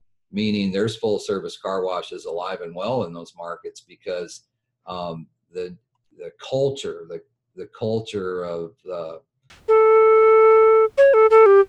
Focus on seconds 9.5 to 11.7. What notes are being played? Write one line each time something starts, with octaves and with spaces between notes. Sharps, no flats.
A4
C#5
A4
A4
G4